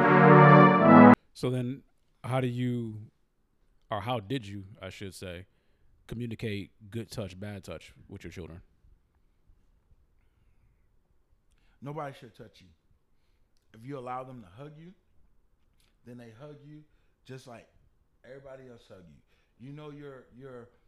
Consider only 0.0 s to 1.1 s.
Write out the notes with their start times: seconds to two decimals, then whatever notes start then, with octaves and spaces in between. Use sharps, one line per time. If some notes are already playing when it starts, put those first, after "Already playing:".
Already playing: D3 F#3 A#3
0.19 D5
0.77 A2 E3 G#3 B3 E5